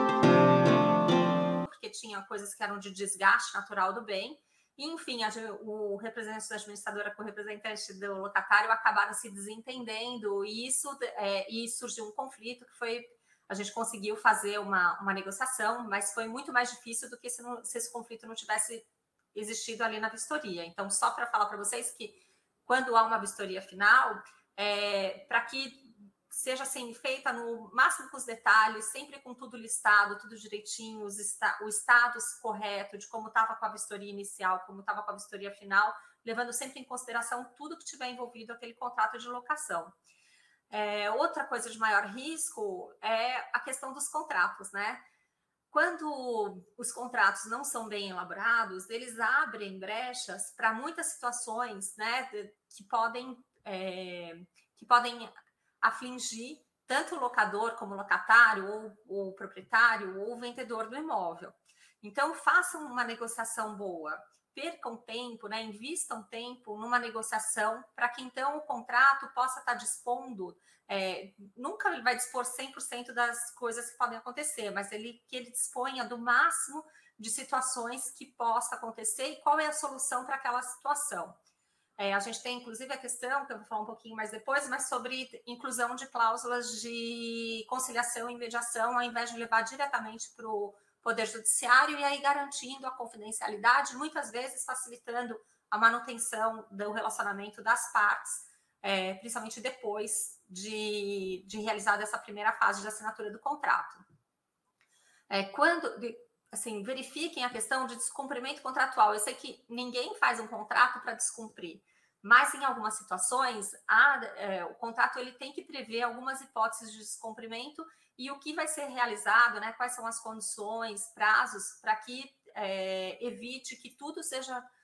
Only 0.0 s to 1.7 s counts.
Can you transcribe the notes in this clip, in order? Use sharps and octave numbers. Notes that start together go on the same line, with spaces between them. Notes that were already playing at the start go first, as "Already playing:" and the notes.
Already playing: A3 C4 G4 A4
C5
C3 F3 D4
F3 A3 D4
F3 C4 D5